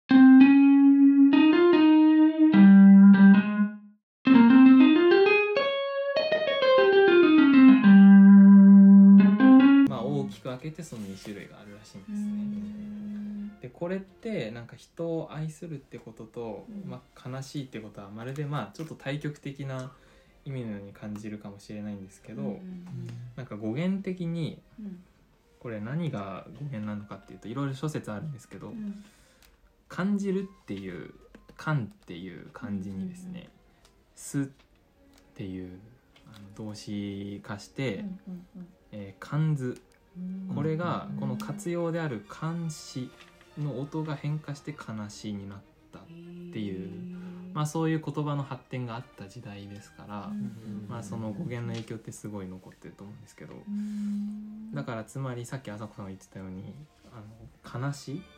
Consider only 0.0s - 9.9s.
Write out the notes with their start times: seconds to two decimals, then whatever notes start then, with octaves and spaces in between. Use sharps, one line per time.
0.11 C4
0.41 C#4
1.33 D#4
1.53 F4
1.73 D#4
2.54 G3
3.14 G3
3.34 G#3
4.27 C4
4.35 A#3
4.50 C4
4.66 C4
4.80 D#4
4.96 F4
5.11 G4
5.26 G#4
5.57 C#5
6.17 D#5
6.32 D#5
6.47 C#5
6.62 C5
6.78 G4
6.93 G4
7.08 F4
7.23 D#4
7.38 C#4
7.54 C4
7.68 G#3
7.84 G3
9.20 G#3
9.40 C4
9.60 C#4